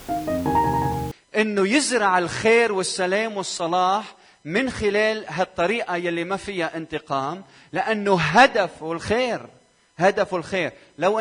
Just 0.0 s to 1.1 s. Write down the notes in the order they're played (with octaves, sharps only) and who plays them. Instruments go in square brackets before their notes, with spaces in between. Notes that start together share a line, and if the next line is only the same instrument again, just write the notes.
[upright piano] D#3 F5
F2 D#5
D#2 G#5
A#5
F1 G#5
A#5
D#2 G#5
G#5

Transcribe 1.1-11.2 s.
إنه يزرع الخير والسلام والصلاح من خلال هالطريقة يلي ما فيها انتقام لأنه هدفه الخير هدفه الخير. لو